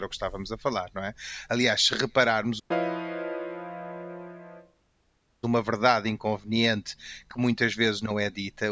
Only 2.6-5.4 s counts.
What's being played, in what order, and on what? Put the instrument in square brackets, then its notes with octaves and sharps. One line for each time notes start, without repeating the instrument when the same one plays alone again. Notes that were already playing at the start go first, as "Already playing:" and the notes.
[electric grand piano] F3 E4 B4 C#5 D#5 F5